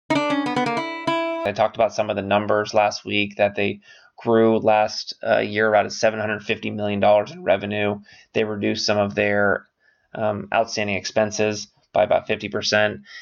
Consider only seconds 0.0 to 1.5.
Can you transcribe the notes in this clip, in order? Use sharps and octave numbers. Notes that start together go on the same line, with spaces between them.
D#4
D4
C#4
B3
B3
A#3
E4
E4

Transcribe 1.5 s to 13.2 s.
I talked about some of the numbers last week that they grew last uh, year about $750 million in revenue. They reduced some of their um, outstanding expenses by about 50%.